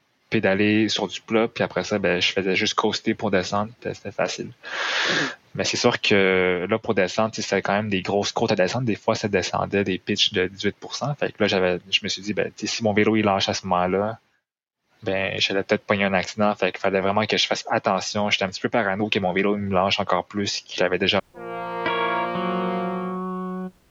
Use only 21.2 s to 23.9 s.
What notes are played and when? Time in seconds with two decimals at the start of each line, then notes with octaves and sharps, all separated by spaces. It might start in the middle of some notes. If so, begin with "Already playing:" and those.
21.36 A#2 F3 A#3
21.86 E4 A#4 C#5
22.35 F#3